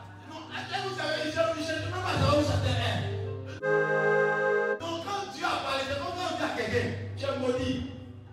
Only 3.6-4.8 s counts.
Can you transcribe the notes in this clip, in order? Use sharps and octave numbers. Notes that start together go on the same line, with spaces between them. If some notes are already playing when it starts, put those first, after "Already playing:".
D#3 G#3 G#4 C5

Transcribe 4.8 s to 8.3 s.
Donc, quand Dieu a parlé, c'est comme quand on dit à quelqu'un, tu es maudit.